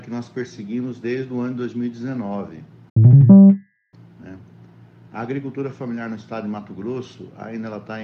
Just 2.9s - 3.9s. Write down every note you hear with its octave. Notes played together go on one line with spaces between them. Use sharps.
A2
B2
C#3
A#2
G3